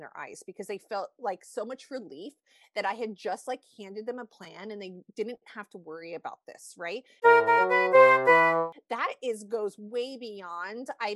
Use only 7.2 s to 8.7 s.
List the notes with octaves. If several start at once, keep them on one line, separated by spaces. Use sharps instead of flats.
A2 A#4
A#4
F#3
B4
C3 C5
E3 B4